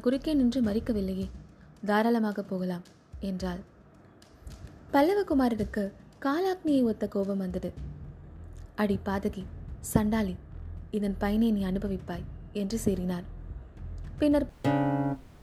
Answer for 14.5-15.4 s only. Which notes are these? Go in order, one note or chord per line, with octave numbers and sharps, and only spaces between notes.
C#3 C4 D4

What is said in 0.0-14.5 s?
குறுக்கே நின்று மறிக்கவில்லையே. தாராளமாக போகலாம் என்றாள். பல்லவகுமாரருக்கு காலாக்னியை ஒத்த கோபம் வந்தது. அடி பாதகி சண்டாளி இதன் பயனை நீ அனுபவிப்பாய் என்று சீறினார் பின்னர்